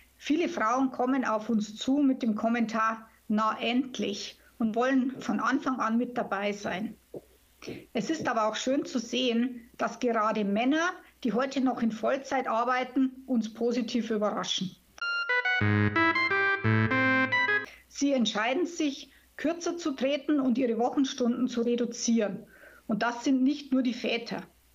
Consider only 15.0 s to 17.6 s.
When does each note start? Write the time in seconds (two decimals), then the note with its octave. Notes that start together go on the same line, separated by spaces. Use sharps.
15.01 F6
15.29 B4
15.45 F#5
15.61 G#2
15.96 E4
16.15 C6
16.31 G4
16.64 A2
16.91 C4
17.32 B5
17.48 G#4